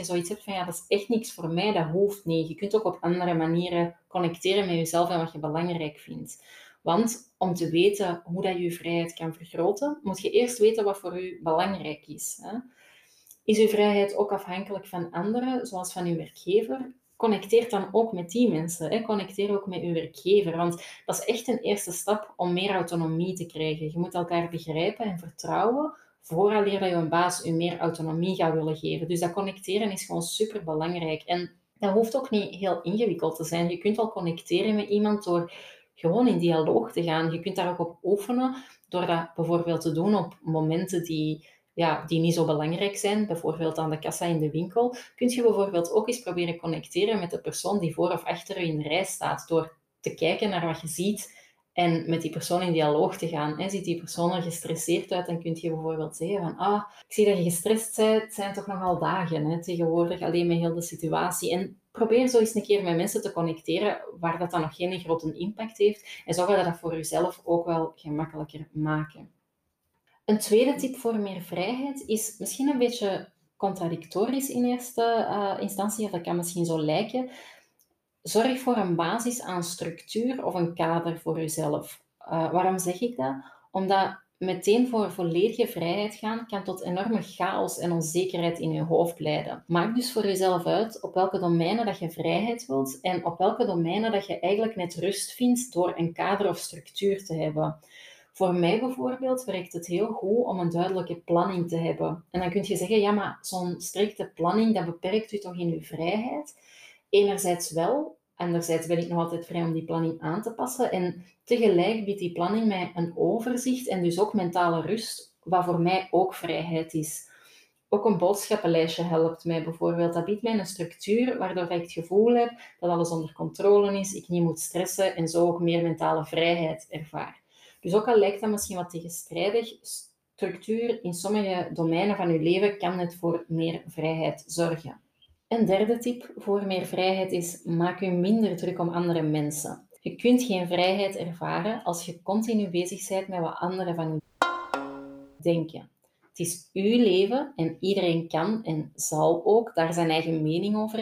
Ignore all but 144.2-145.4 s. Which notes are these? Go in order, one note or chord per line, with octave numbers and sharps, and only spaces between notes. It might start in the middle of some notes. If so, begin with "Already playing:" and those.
F4
C#3